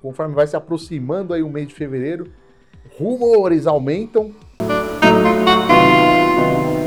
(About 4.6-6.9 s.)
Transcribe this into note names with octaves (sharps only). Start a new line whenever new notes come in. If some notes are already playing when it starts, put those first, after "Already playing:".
Already playing: A2 F#3 A3
D4
A2 F#3 A3 D#4
F4
F#4
C3 D#3 F#3 B3 D#4 F4
C3 D#3 F#3 B3 D#4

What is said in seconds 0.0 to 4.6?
Conforme vai se aproximando aí o mês de fevereiro, rumores aumentam.